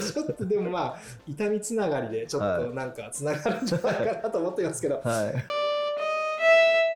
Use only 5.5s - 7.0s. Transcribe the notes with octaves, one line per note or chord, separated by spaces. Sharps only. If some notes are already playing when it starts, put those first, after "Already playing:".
Already playing: D5
D#5
E5